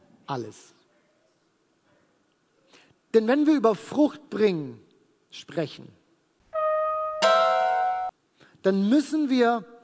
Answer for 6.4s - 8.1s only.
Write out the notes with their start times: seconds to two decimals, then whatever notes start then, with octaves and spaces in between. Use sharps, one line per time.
6.55 D#5
7.22 A#4 C5 E5 F#5